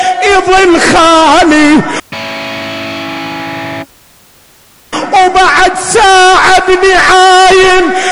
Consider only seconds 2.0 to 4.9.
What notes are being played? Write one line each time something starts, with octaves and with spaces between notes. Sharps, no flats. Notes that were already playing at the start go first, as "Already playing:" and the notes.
C#4 E4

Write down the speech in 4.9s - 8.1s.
وبعد ساعة ابني عاين